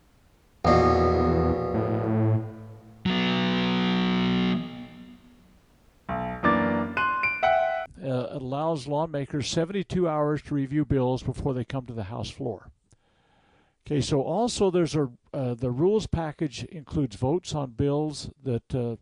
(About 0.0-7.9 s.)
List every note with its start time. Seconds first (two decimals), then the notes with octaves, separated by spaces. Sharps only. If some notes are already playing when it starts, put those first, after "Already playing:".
0.65 A#1 E2 B2
1.74 A2
3.06 F#3 B3
6.09 B1
6.43 F#2 E3 A#3 D4 D6 A6
6.97 C6 F#6 D#7
7.23 D7
7.43 E5 F#5 G5 F#6